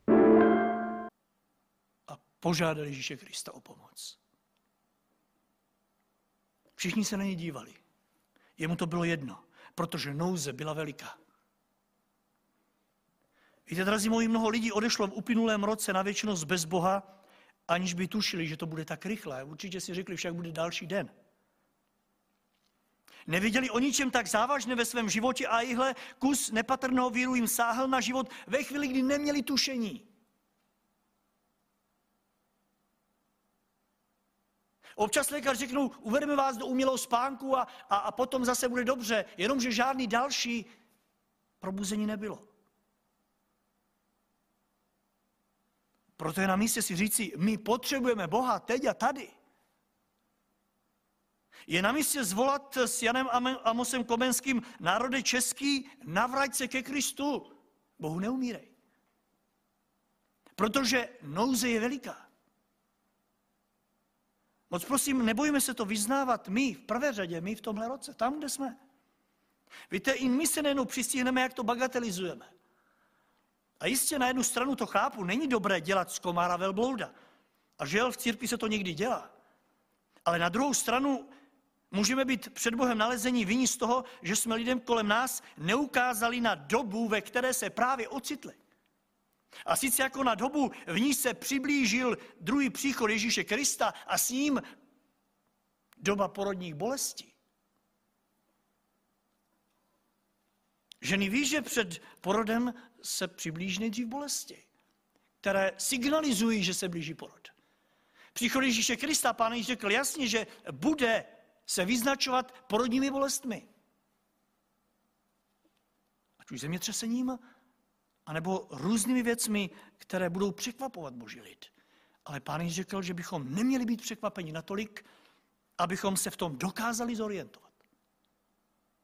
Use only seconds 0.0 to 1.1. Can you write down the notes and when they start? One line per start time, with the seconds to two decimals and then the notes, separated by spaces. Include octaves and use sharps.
0.08 A3 D4 E4 F4 G4 A4
0.36 F5 C6 G6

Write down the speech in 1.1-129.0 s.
A požádal Ježíše Krista o pomoc. Všichni se na ně dívali. Jemu to bylo jedno, protože nouze byla veliká. Víte, drazí moji, mnoho lidí odešlo v uplynulém roce na věčnost bez Boha, aniž by tušili, že to bude tak rychle. Určitě si řekli, však bude další den. Neviděli o ničem tak závažné ve svém životě a jihle kus nepatrného víru jim sáhl na život ve chvíli, kdy neměli tušení. Občas lékař řeknou, uvedeme vás do umělého spánku a, a, a potom zase bude dobře, jenomže žádný další probuzení nebylo. Proto je na místě si říci, my potřebujeme Boha teď a tady. Je na místě zvolat s Janem Amosem Komenským národe český, navrať se ke Kristu. Bohu neumírej. Protože nouze je veliká. Moc prosím, nebojíme se to vyznávat my, v prvé řadě, my v tomhle roce, tam, kde jsme. Víte, i my se nejenom přistihneme, jak to bagatelizujeme. A jistě na jednu stranu to chápu, není dobré dělat z komára velblouda. A žel v církvi se to někdy dělá. Ale na druhou stranu můžeme být před Bohem nalezení viní z toho, že jsme lidem kolem nás neukázali na dobu, ve které se právě ocitli. A sice jako na dobu, v ní se přiblížil druhý příchod Ježíše Krista a s ním doba porodních bolestí. Ženy ví, že před porodem se přiblíží nejdřív bolesti, které signalizují, že se blíží porod. Příchod Ježíše Krista, pán Ježíš řekl jasně, že bude se vyznačovat porodními bolestmi. Ať už zemětřesením, anebo různými věcmi, které budou překvapovat boží lid. Ale pán Ježíš řekl, že bychom neměli být překvapeni natolik, abychom se v tom dokázali zorientovat.